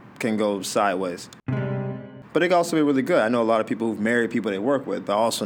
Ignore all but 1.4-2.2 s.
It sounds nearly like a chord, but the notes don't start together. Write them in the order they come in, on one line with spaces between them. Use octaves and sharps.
C3 G#3 G3